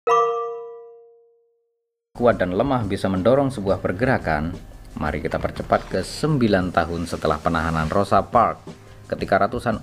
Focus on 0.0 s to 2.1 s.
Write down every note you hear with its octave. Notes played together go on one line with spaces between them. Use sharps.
A#4 F5 B5 D6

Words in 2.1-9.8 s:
kuat dan lemah bisa mendorong sebuah pergerakan, mari kita percepat ke 9 tahun setelah penahanan Rosa Parks ketika ratusan